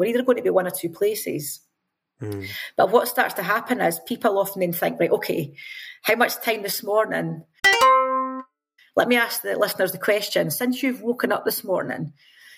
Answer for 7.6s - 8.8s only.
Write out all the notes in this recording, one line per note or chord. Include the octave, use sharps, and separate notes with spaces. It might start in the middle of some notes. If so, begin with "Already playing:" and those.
G4
A#4
C4